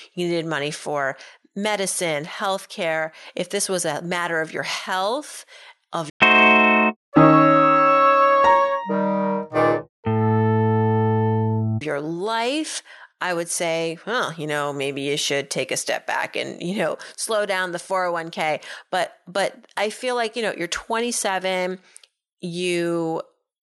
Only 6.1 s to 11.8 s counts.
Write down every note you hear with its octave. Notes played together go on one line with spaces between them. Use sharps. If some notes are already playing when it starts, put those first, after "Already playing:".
A3 D#4 F#4 C5
D#3 C#4 D#4 C#5 E6
A#5
D#3 G3
C#2 A#2 D#3 D5
A2 A4